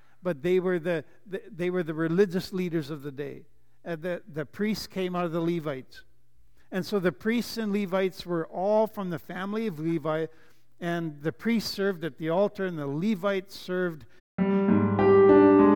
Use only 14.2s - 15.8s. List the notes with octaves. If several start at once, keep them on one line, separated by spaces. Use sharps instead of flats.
G3
G#2
G4
D4
G#3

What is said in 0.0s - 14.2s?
but they were the, the they were the religious leaders of the day. And the, the priests came out of the Levites. And so the priests and Levites were all from the family of Levi, and the priests served at the altar, and the Levites served